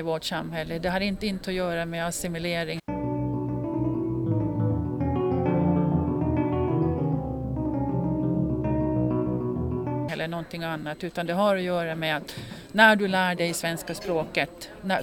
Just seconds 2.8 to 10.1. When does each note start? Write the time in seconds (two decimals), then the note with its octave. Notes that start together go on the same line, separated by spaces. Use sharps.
2.88 B1 D4
3.03 B2
3.19 B1
3.33 B2
3.49 B1 D4
3.64 B2 E4
3.74 B1 D#4
3.84 E4
3.94 B2
4.09 B1
4.24 A2 E3
4.31 D#4
4.39 B1 D4
4.55 A2 E3
4.70 E2
4.85 B2
5.01 E2 C#4
5.16 B2 F#4
5.31 F2 C4
5.46 D3 F3 D4
5.61 F2
5.76 D3 F3
5.92 E2
6.07 B2
6.21 E2 D#4
6.37 B2 D4
6.52 E2 F#4
6.67 C3 D#3 E4
6.82 E2 B3
6.98 C3 D#3 C#4
7.12 C#2 C4
7.28 B2
7.43 C#2
7.56 B2 D#4
7.65 D4
7.74 C2 C#4
7.89 C3 F3 D4
8.04 C2 D#4
8.19 C3 F3
8.34 C#2
8.49 B2
8.64 C#2 D#4
8.81 B2
8.95 B1
9.10 B2
9.26 B1
9.40 B2
9.56 E2
9.71 B2
9.86 D4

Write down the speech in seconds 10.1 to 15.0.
eller någonting annat utan det har att göra med att när du lär dig svenska språket när,